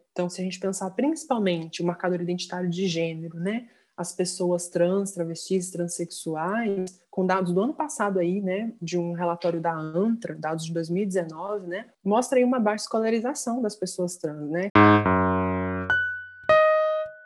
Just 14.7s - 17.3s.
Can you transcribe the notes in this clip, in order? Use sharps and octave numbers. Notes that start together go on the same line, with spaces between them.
G#2
F#2
F#6
D#5